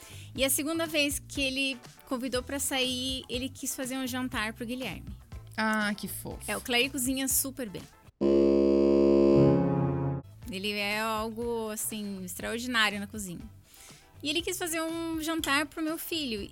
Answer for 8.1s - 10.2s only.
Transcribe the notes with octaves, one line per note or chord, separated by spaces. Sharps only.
C#2
F2 C#3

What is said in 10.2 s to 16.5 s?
Ele é algo assim extraordinário na cozinha. E ele quis fazer um jantar pro meu filho.